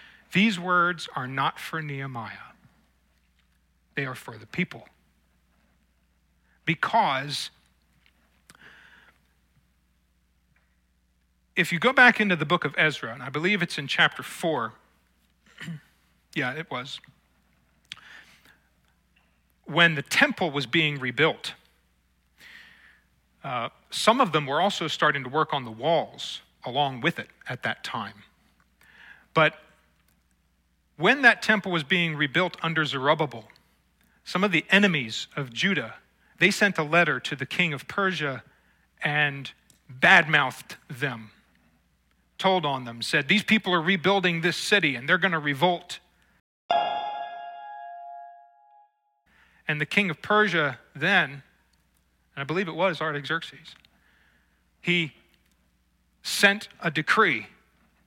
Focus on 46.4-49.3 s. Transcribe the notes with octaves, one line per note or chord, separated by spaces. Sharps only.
F5 G#5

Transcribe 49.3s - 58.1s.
And the king of Persia then, and I believe it was Artaxerxes, he sent a decree